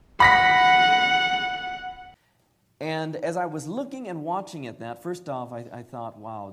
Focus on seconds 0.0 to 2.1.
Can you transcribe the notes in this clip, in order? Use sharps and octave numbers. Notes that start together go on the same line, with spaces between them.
F#5 B5 A#6 B6